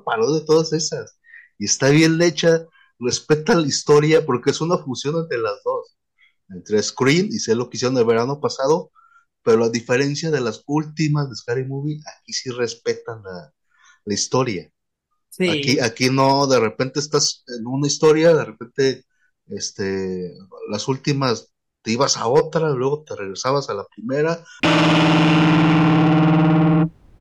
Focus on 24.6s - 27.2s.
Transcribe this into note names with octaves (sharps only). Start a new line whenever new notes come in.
E3 D4 D#4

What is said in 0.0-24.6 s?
parodia de todas esas y está bien hecha, respeta la historia porque es una fusión entre las dos, entre Scream y sé lo que hicieron el verano pasado, pero a diferencia de las últimas de Scary Movie, aquí sí respetan la, la historia. Sí. Aquí, aquí no, de repente estás en una historia, de repente, este, las últimas te ibas a otra, luego te regresabas a la primera,